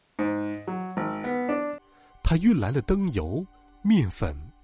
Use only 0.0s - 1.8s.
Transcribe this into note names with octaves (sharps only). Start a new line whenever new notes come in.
G#2
F#3
G#1
B3
D4